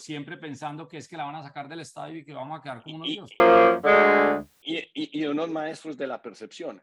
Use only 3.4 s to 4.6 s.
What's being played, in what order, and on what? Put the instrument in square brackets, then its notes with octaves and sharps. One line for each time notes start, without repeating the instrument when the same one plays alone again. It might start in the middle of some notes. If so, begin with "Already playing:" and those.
Already playing: [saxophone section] F#2 F3 A#3
D2 D3 G#3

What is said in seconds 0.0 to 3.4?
siempre pensando que es que la van a sacar del estadio y que vamos a quedar como unos dioses.